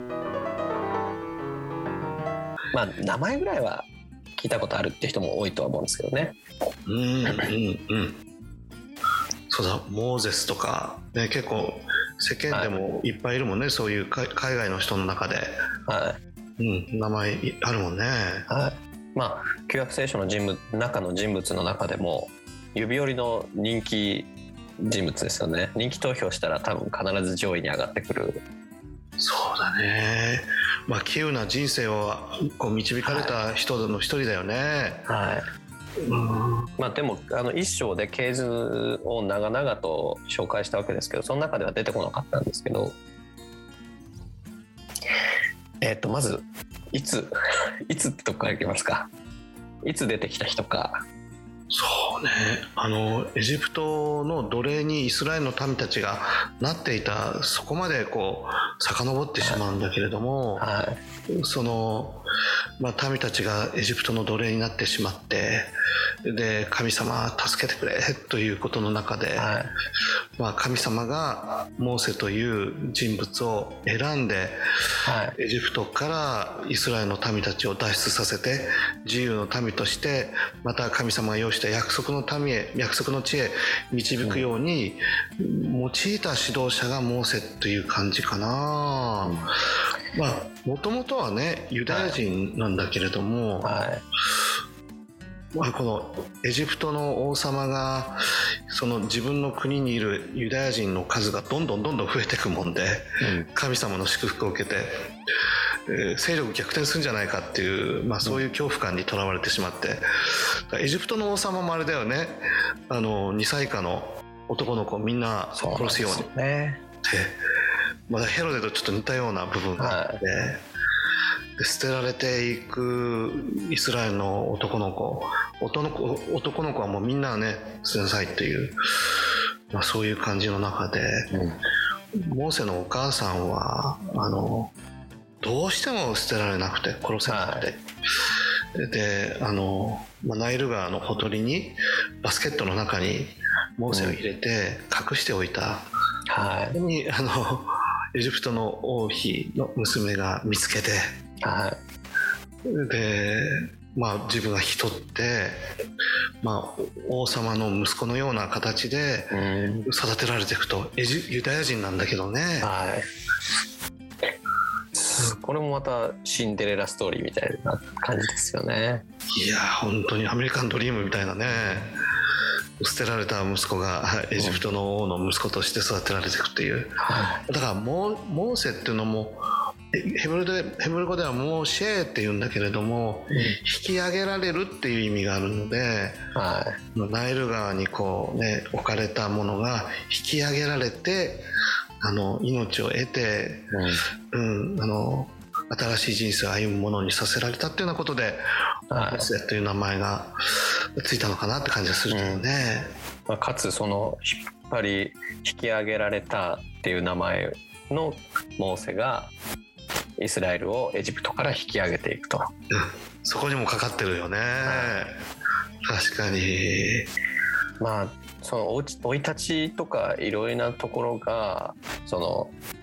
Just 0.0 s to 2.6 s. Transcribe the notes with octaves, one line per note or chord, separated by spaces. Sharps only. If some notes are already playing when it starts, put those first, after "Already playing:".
Already playing: B2
E3 D#5
D5
G2
C#5
G2 E5
E3 D#5
A4
G2
G4
G2 A4
E3
E3
C#3
C#3
E3
F#2
D#3 A#4
D#3
E5